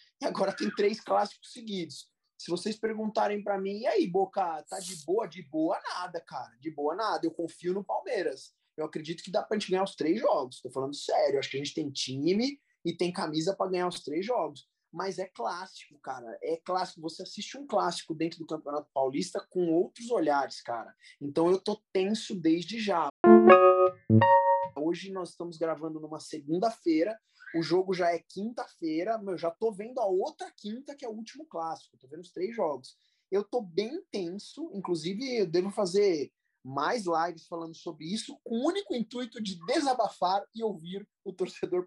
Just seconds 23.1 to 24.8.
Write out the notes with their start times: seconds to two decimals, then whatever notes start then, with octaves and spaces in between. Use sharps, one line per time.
23.24 A3 F4
23.48 F#4 C#5 D#6
24.10 A2
24.21 C#5 A#5